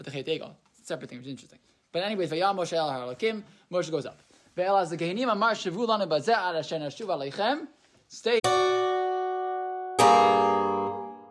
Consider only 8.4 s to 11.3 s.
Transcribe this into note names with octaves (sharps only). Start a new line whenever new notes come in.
F#4 D5
G2 A#3 G#4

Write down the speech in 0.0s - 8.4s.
the Chet Egel. Separate thing, which is interesting. But anyways, Vayam Moshe El Moshe goes up. Stay